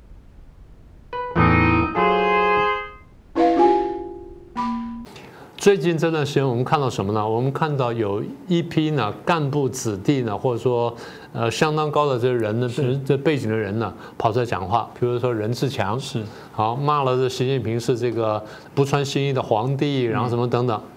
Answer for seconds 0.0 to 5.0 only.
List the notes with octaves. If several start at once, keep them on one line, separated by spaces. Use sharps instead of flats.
B4
E2 A2 E3 C4 D#4
F#3 F4 G#4 A4 C5
C#4 E4 B4 D#5 F5
C#4 F4 G4 G#5
A#3 B5 D6